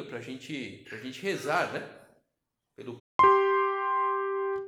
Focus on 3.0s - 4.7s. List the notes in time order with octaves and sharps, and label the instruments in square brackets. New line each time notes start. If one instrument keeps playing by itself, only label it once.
[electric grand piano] G4 C6